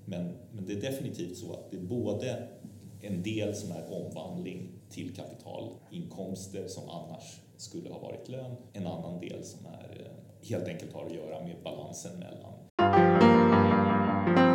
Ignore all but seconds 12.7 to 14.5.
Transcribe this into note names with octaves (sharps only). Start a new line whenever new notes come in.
G2 F4
G4
F3
G2
A#3
G2
G2
G2
G2
G2
F3
C4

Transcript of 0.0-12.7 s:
Men, men det är definitivt så att det är både en del som är omvandling till kapitalinkomster som annars skulle ha varit lön, en annan del som är helt enkelt har att göra med balansen mellan